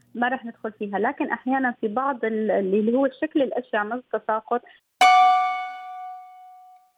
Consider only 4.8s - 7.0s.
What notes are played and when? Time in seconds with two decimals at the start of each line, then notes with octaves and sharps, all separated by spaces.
5.01 F#5 D6